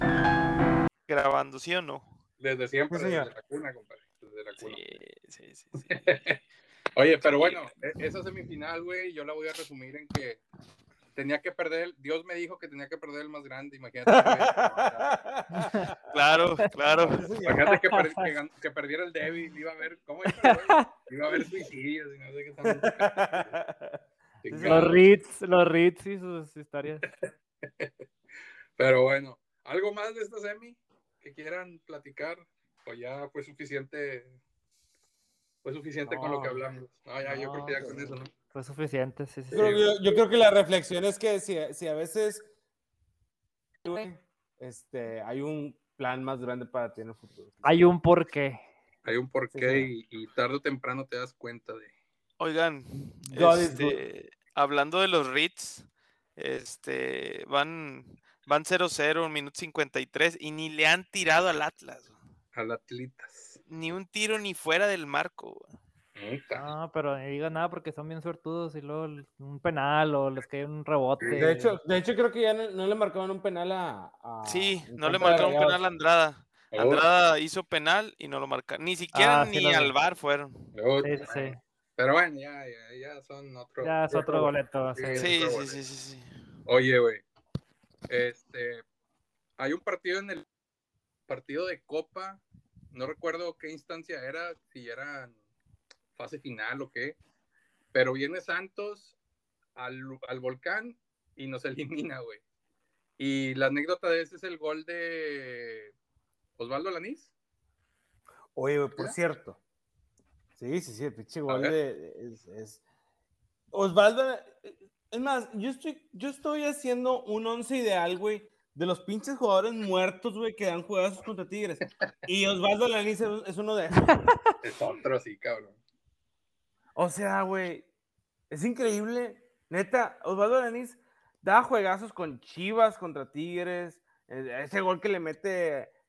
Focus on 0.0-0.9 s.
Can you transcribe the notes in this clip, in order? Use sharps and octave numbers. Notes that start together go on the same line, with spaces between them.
C#2 C3 E3 A6
G#6
G6
G#5 G#6
C#2 C3 E3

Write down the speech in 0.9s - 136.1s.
grabando, ¿sí o no? Desde siempre, desde la cuna, compadre. Sí, sí, sí. Oye, pero bueno, e, esa semifinal, güey, yo la voy a resumir en que tenía que perder, Dios me dijo que tenía que perder el más grande, imagínate. claro, claro. Imagínate que, que, perdiera el débil, iba a ver, ¿cómo iba? Iba a haber suicidios y no sé qué Los Ritz, los Ritz y sus historias. Pero bueno, ¿algo más de esta semi que quieran platicar? O ya fue suficiente, fue suficiente con lo que hablamos. No, ya, yo creo que ya con eso, ¿no? Fue suficiente, sí, sí. Yo, creo que la reflexión es que si, si a veces este, hay un plan más grande para ti en el futuro. Hay un porqué. Hay un porqué y, y, tarde o temprano te das cuenta de. Oigan, este, hablando de los Ritz, este, van, van 0-0, minuto 53 y ni le han tirado al Atlas al Atlitas. Ni un tiro ni fuera del marco. No, pero no diga nada porque son bien suertudos y luego un penal o les cae un rebote. De hecho, de hecho creo que ya no, le marcaron un penal a. sí, no le marcaron un penal a Andrada. Andrada hizo penal y no lo marcaron. Ni siquiera ah, ni al bar fueron. Pero bueno, ya, ya, ya son otro. Ya es otro, boleto. Sí, sí, sí, sí, sí, Oye, güey. Este. Hay un partido en el partido de Copa, no recuerdo qué instancia era, si era fase final o qué, pero viene Santos al, volcán y nos elimina, güey. Y la anécdota de ese es el gol de Osvaldo Lanís. Oye, por cierto. Sí, sí, sí, el pinche gol de, es, Osvaldo, es más, yo estoy, yo estoy haciendo un once ideal, güey, de los pinches jugadores muertos, güey, que han jugado contra Tigres. Y Osvaldo Lanís es uno de esos. Es otro, sí, cabrón. O sea, güey, es increíble. Neta, Osvaldo Lanís da juegazos con Chivas contra Tigres. E, ese gol que le mete